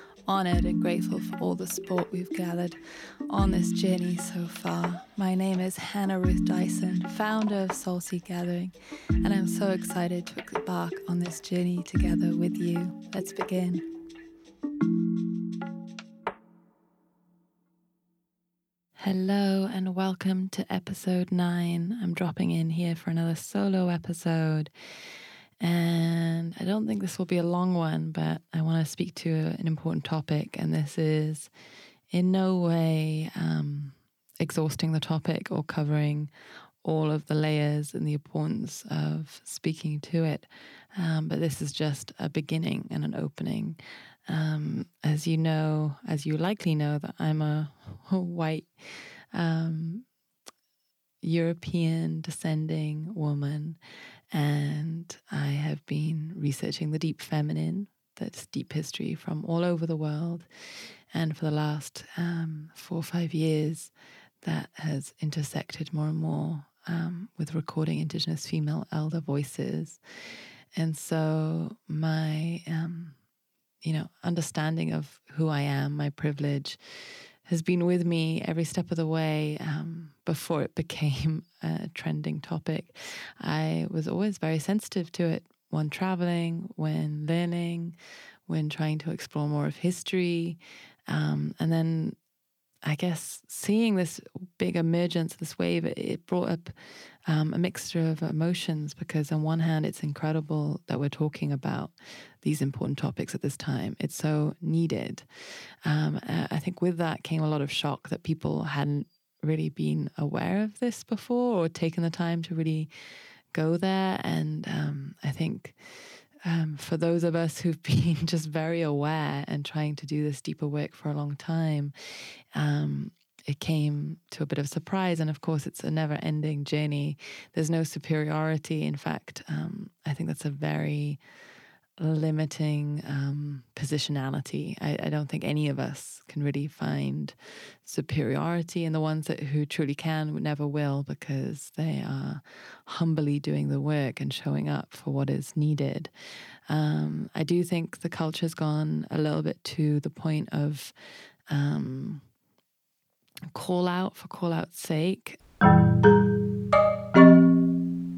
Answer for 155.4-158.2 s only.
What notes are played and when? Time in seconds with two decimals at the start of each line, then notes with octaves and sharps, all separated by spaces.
155.61 F#2 A#2 E3 G3
156.03 G3 G#4 A#5
156.73 D5 D#5 G#5 D6 D#6
157.14 F3 C4 G4 D#5 C#6 A6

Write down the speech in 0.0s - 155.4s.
honored and grateful for all the support we've gathered on this journey so far. My name is Hannah Ruth Dyson, founder of Soul Seed Gathering, and I'm so excited to embark on this journey together with you. Let's begin. Hello and welcome to episode nine. I'm dropping in here for another solo episode. And I don't think this will be a long one, but I want to speak to an important topic. And this is in no way um, exhausting the topic or covering all of the layers and the importance of speaking to it. Um, but this is just a beginning and an opening. Um, as you know, as you likely know, that I'm a, a white um, European descending woman, and I have been researching the deep feminine, that's deep history from all over the world. And for the last um, four or five years, that has intersected more and more um, with recording Indigenous female elder voices. And so my um, you know, understanding of who I am, my privilege, has been with me every step of the way um, before it became a trending topic. I was always very sensitive to it when traveling, when learning, when trying to explore more of history. Um, and then I guess seeing this big emergence, this wave, it brought up um, a mixture of emotions because, on one hand, it's incredible that we're talking about these important topics at this time. It's so needed. Um, I think with that came a lot of shock that people hadn't really been aware of this before or taken the time to really go there. And um, I think um, for those of us who've been just very aware and trying to do this deeper work for a long time, um, it came to a bit of surprise. And of course, it's a never ending journey. There's no superiority. In fact, um, I think that's a very limiting um, positionality. I, I, don't think any of us can really find superiority, and the ones that who truly can never will because they are humbly doing the work and showing up for what is needed. Um, I do think the culture's gone a little bit to the point of um, call out for call out's sake.